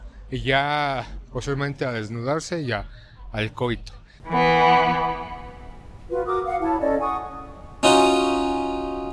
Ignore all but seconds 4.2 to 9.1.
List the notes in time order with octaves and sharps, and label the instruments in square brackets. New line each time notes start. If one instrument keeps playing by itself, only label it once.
[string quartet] E3 B3
[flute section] F4 F#4 B4
F#4 A#4 D6 D#6
F5 F#5
E4 C#5 A5 B5
C#4 A4 D5 D#5
F#5 G#5 C#6 D#6
[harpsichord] C#4 D#4 F4 F#4 A#5